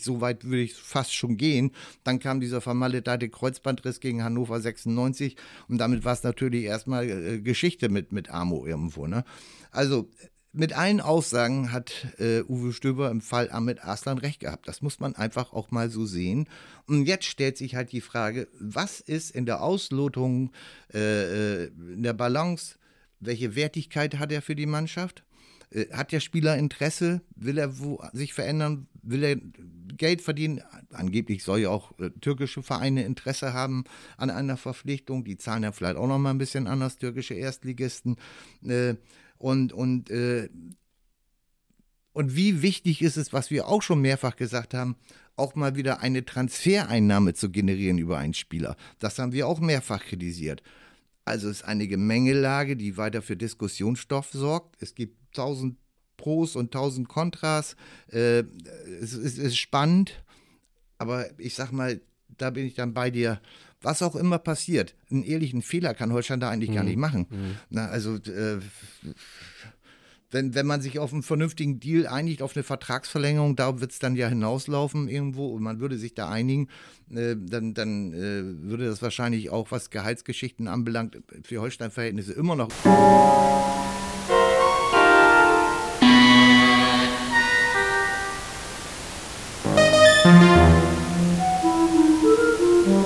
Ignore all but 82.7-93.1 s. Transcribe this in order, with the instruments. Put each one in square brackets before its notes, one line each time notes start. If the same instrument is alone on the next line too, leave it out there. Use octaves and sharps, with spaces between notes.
[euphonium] C#3 [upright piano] G3 G#4
[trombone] F#4 [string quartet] A#4 C5 E5
[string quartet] A#5 C#6
[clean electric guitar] D#4 F4 [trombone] G4 [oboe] A#4 [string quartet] A5
[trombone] A4
[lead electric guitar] B2 [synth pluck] B3 [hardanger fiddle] B5 C#6
[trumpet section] B4 A#5
G4
[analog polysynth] G#1
D#5
D#5
A6
F3
F4
E2
[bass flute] F3
F#5
E4
D#4
A4
A#4
F4
G3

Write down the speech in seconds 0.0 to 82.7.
So weit würde ich fast schon gehen. Dann kam dieser vermaledeite Kreuzbandriss gegen Hannover 96 und damit war es natürlich erstmal äh, Geschichte mit, mit Amo irgendwo, ne? Also mit allen Aussagen hat äh, Uwe Stöber im Fall Ahmed Arslan recht gehabt. Das muss man einfach auch mal so sehen. Und jetzt stellt sich halt die Frage, was ist in der Auslotung, äh, äh in der Balance, welche Wertigkeit hat er für die Mannschaft? Äh, hat der Spieler Interesse? Will er wo, sich verändern? Will er Geld verdienen? Angeblich soll ja auch äh, türkische Vereine Interesse haben an einer Verpflichtung. Die zahlen ja vielleicht auch noch mal ein bisschen anders, türkische Erstligisten. Äh, und, und, äh, und wie wichtig ist es, was wir auch schon mehrfach gesagt haben, auch mal wieder eine Transfereinnahme zu generieren über einen Spieler. Das haben wir auch mehrfach kritisiert. Also es ist eine Gemengelage, die weiter für Diskussionsstoff sorgt. Es gibt tausend Pros und tausend Kontras. Äh, es, es ist spannend, aber ich sag mal, da bin ich dann bei dir. Was auch immer passiert, einen ehrlichen Fehler kann Holstein da eigentlich mhm. gar nicht machen. Mhm. Na, also äh, wenn, wenn man sich auf einen vernünftigen Deal einigt, auf eine Vertragsverlängerung, da wird es dann ja hinauslaufen irgendwo und man würde sich da einigen, äh, dann, dann äh, würde das wahrscheinlich auch, was Gehaltsgeschichten anbelangt, für Holstein-Verhältnisse immer noch